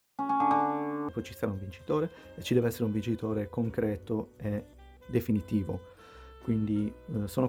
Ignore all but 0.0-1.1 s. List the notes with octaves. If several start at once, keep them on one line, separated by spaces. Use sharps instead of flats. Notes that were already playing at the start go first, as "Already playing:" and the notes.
C#4
C#4
D3
D3